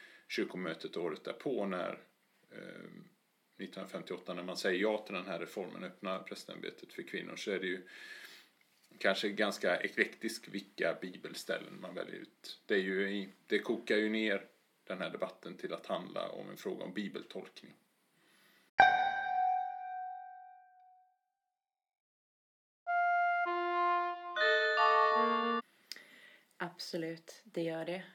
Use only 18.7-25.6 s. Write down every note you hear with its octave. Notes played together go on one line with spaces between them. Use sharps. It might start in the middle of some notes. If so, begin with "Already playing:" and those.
F#5 G5
F5
F4
A4 D#5 F#6 A6
A4 D#5 F5 A5 C#6 D6
A#3